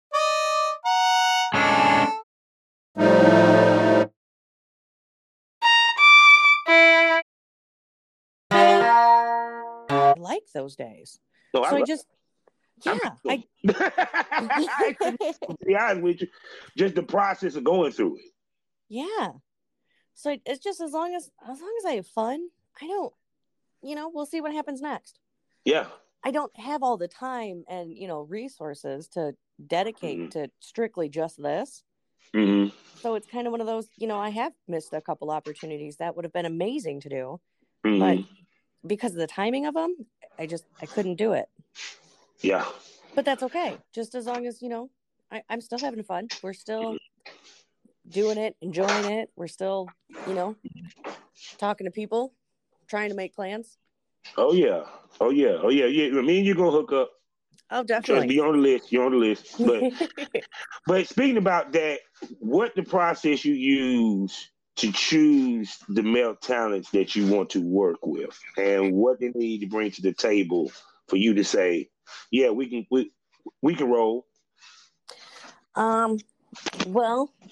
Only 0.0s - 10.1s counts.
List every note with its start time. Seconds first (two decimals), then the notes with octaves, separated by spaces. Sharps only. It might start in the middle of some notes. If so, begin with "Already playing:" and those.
0.14 D5 D#5
0.85 F#5 A#5
1.54 G#3 C#4 D4 A4
2.98 A2 F3 G3 A3 D#4
5.63 A#5
5.99 D6
6.67 E4
8.51 G3 F4
8.81 A#3
9.89 C#3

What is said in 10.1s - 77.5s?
like those days. no, So I love- just, yeah, I to be honest with you, just the process of going through it. Yeah. So it's just as long as as long as I have fun, I don't you know, we'll see what happens next. Yeah. I don't have all the time and, you know, resources to dedicate Mhm. to strictly just this. hmm So it's kind of one of those, you know, I have missed a couple opportunities that would have been amazing to do, hmm but because of the timing of them, I just I couldn't do it. Yeah. But that's okay. Just as long as, you know, I, I'm still having fun. We're still doing it, enjoying it. We're still, you know, talking to people, trying to make plans. Oh yeah, oh yeah, oh yeah, yeah. Me and you gonna hook up. Oh, definitely. Be on the list. You're on the list. But but speaking about that, what the process you use to choose the male talents that you want to work with, and what they need to bring to the table for you to say, yeah, we can we we can roll. Um, well,